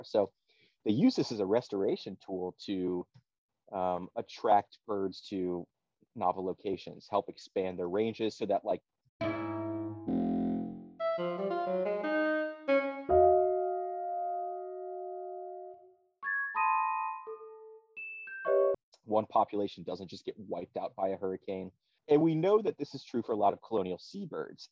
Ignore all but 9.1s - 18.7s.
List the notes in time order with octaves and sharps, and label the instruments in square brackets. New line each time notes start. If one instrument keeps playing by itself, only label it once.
[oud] G#2 E4
[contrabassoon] F1
[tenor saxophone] E5
F3
G3
F4
F#3
G#3
D#4
C#4
[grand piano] F#4 D#5 F5
[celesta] C#6 G#6 A6
A5 B5 C6 D#6 A#6 D#7
A4
E7
G6
G4 B4 C#5 D#5 E5 C#6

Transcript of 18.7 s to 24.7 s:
one population doesn't just get wiped out by a hurricane. And we know that this is true for a lot of colonial seabirds.